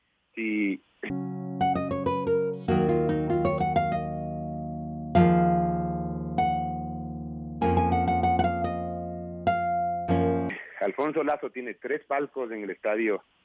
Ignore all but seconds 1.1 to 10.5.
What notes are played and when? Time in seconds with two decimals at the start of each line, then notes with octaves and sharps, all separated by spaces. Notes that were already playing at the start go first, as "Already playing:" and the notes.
Already playing: C#3 F#3 C#4
1.61 F#5
1.75 D#5
1.91 C#5
2.06 B4
2.27 A#4
2.68 D#2 D#3 F#3 A#3 F#4
2.89 F4
3.09 D#4
3.30 F4
3.45 C#5
3.60 F#5
3.76 F5
3.92 D#5
5.15 D#2 C#3 F3 G#3 F5
6.38 F#5
7.61 F2 F3 A#3 C#4 G#5
7.77 G#5
7.92 F#5
8.08 F#5
8.23 F#5
8.39 F#5
8.44 F5
8.64 D#5
9.47 F5
10.08 F#2 F3 A#3 C#4